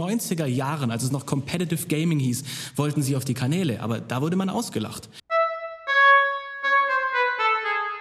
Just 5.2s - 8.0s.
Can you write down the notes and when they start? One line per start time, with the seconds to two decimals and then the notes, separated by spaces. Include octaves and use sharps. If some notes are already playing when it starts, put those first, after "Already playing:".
5.31 E5
5.87 C#5
6.63 C#5
6.89 C5
7.14 B4
7.39 A4
7.64 G#4